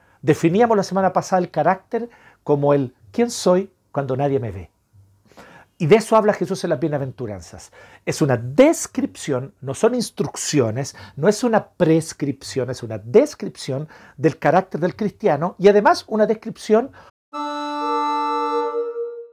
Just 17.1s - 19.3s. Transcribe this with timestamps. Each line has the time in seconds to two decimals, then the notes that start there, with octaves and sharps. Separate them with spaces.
17.34 D4 E6
17.82 A#4